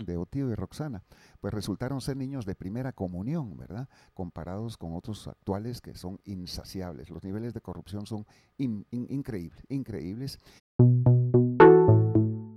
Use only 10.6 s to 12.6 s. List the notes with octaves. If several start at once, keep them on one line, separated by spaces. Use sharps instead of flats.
B2
B2
B2
E3 F#4 A4
A2
A2